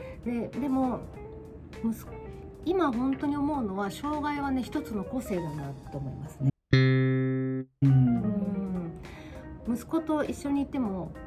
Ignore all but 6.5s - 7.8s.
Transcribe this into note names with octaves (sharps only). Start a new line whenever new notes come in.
C3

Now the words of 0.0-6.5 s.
ででも息子今本当に思うのは障害はね一つの個性だなと思いますね。